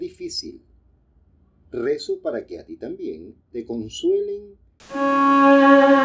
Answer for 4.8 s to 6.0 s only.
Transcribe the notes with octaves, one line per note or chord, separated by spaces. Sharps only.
C#4